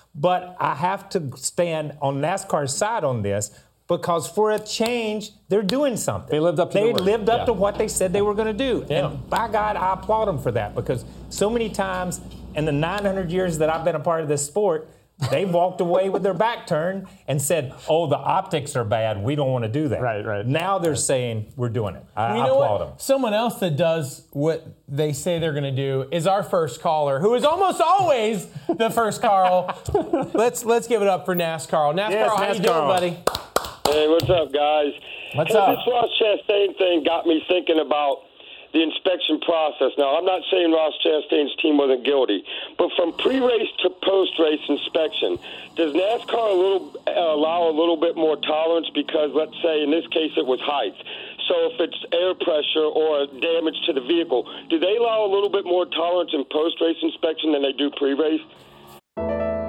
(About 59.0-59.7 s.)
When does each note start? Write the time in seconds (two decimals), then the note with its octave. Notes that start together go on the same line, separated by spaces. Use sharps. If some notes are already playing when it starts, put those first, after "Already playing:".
59.17 E2 E3 A3 E5
59.29 D5
59.40 E5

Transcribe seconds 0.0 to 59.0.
But I have to stand on NASCAR's side on this because for a change, they're doing something. They lived up to They lived up Yeah. to what they said they were going to do. Yeah. And by God, I applaud them for that because so many times in the 900 years that I've been a part of this sport, They walked away with their back turned and said, "Oh, the optics are bad. We don't want to do that." Right, right. Now they're saying we're doing it. I, you I know applaud what? them. Someone else that does what they say they're going to do is our first caller, who is almost always the first Carl. let's let's give it up for NASCAR. NASCAR, Yes, how you doing, NASCAR. buddy? Hey, what's up, guys? What's hey, up? This Ross Chastain thing got me thinking about the inspection process. Now, I'm not saying Ross Chastain's team wasn't guilty, but from pre-race to post-race inspection, does NASCAR a little uh, allow a little bit more tolerance? Because let's say in this case it was height. So if it's air pressure or damage to the vehicle, do they allow a little bit more tolerance in post-race inspection than they do pre-race?